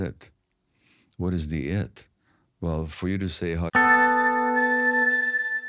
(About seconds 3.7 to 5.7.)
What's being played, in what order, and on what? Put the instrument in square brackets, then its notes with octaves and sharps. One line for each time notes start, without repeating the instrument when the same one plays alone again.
[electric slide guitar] B3 A4 [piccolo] A6
[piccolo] A6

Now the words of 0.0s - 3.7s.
it, what is the it? Well, for you to say how